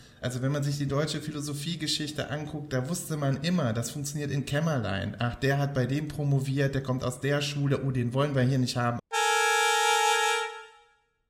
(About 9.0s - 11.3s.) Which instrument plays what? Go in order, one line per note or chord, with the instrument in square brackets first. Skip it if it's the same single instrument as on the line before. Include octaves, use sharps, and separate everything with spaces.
[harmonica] A4 A#4 G#5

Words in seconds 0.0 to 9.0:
Also wenn man sich die deutsche Philosophiegeschichte anguckt, da wusste man immer, das funktioniert in Kämmerlein. Ach, der hat bei dem promoviert, der kommt aus der Schule, oh, den wollen wir hier nicht haben.